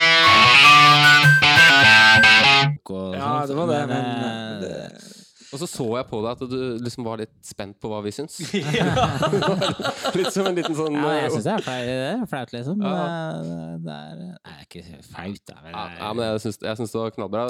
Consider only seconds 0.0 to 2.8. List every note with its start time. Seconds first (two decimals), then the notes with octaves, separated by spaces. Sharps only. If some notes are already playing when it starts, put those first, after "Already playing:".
Already playing: E3
0.23 G2 C#6
0.36 A2
0.46 B2
0.54 C#3
0.64 D3 D6
1.04 F#6
1.23 G6
1.44 D3
1.56 E3 G6
1.68 C#3 F#6
1.80 A2 G6
2.24 A2
2.44 C#3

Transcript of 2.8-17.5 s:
Ja, sånt, det var det, men men det, Og så så jeg på deg at du liksom var litt spent på hva vi syns. litt som en liten sånn ja, jeg eh, syns det er flaut, det liksom. Ja. det, er, er ikke flaut, da. Men, ja, men jeg syns, det var knallbra.